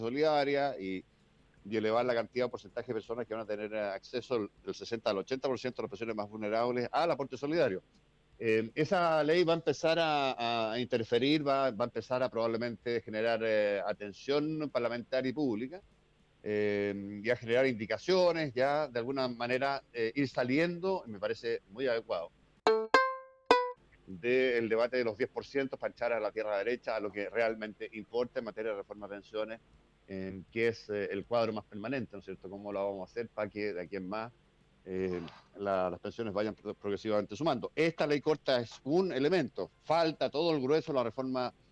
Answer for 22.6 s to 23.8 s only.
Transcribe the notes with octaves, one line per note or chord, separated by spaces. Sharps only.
A3
C5
B4